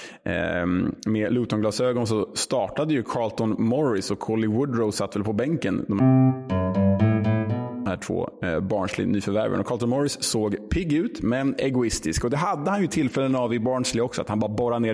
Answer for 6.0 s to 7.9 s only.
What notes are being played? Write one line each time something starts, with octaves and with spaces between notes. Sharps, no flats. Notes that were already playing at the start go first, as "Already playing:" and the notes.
Already playing: C3
F#2
G2
A2
A2
B2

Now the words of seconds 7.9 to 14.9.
här två eh, Barnsley-nyförvärven. Och Carlton Morris såg pigg ut, men egoistisk. Och det hade han ju tillfällen av i Barnsley också, att han bara borrade ner